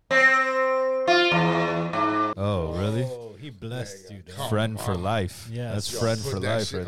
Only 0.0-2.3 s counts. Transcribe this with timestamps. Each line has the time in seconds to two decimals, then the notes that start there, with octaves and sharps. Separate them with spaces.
0.11 C4
1.08 F4
1.32 E2
1.93 G#2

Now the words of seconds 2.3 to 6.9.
Oh, really? Oh, he blessed you, dog. Friend for life. Yeah. That's Yo, friend for life right there.